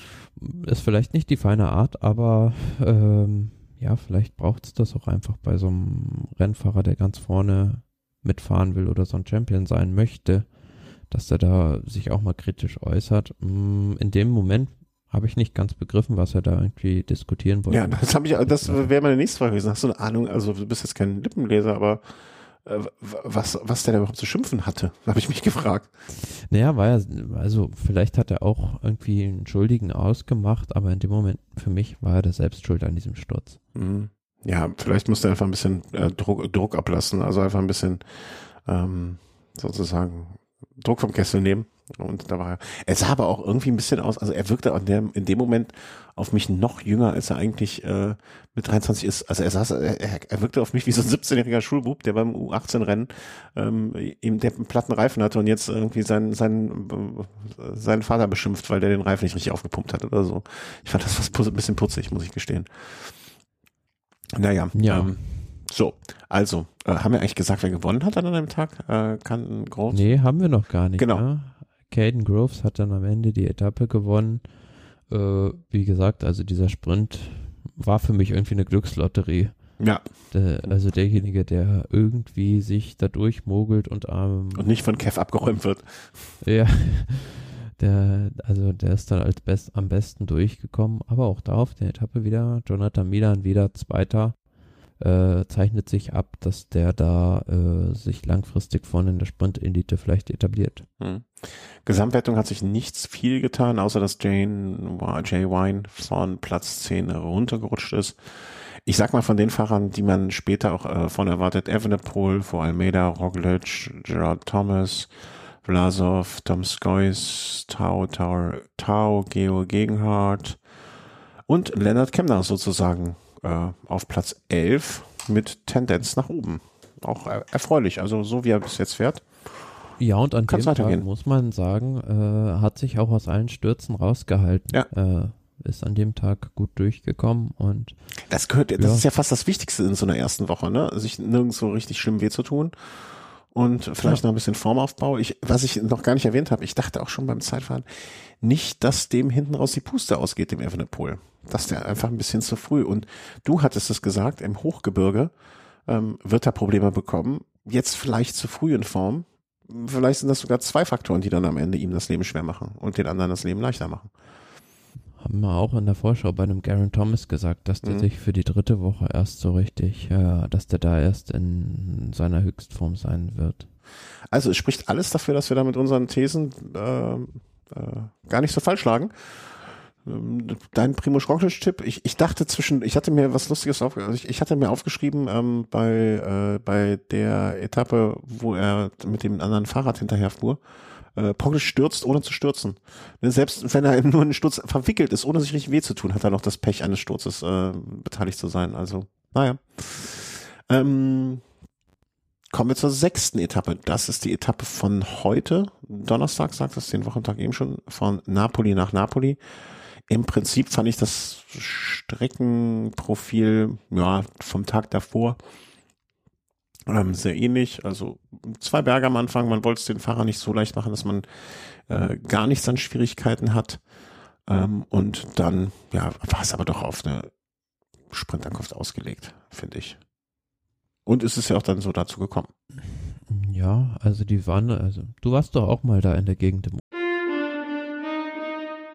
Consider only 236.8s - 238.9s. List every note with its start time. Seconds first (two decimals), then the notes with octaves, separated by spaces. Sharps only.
236.93 F4
237.29 D4
237.65 D4
238.01 D#4
238.37 D#4